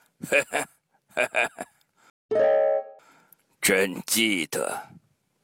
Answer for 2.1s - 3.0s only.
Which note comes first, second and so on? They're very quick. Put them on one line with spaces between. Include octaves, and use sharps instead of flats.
A4 D#5 C#5 G5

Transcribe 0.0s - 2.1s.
嘿嘿嘿嘿。